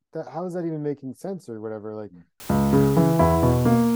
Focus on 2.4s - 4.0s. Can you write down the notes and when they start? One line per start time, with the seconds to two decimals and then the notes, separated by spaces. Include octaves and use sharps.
2.49 C#2
2.73 C#3
2.96 E3
3.19 E2 E4
3.43 B2
3.65 A#3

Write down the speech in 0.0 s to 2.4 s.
That, how is that even making sense or whatever? Like, Mm.